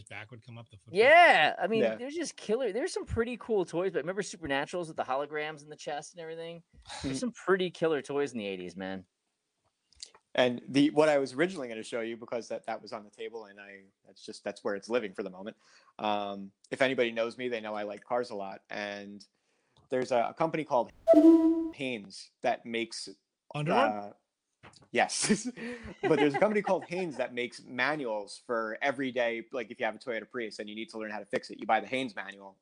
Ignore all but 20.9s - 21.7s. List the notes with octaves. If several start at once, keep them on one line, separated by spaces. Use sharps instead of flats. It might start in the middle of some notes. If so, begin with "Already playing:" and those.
E5
D#4
E4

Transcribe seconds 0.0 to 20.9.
back would come up the foot. Yeah, I mean, Yeah. there's just killer. There's some pretty cool toys, but remember Supernaturals with the holograms in the chest and everything. There's some pretty killer toys in the '80s, man. And the what I was originally going to show you because that that was on the table and I that's just that's where it's living for the moment. Um, if anybody knows me, they know I like cars a lot. And there's a, a company called